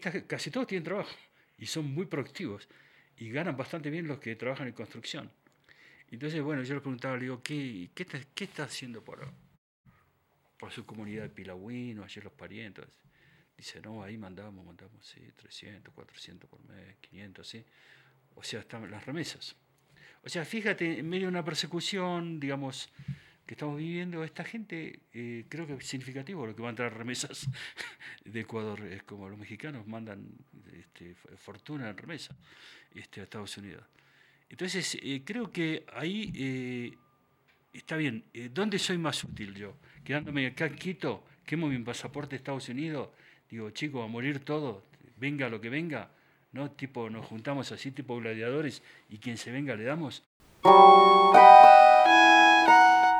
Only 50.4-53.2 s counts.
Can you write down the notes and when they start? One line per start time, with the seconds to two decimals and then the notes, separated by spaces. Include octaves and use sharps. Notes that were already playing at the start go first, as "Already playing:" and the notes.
50.65 F#3 G3 C#6
51.34 D#5 F#5 G5 B5
51.63 E6
52.06 E4 G#5
52.68 F#5 A#5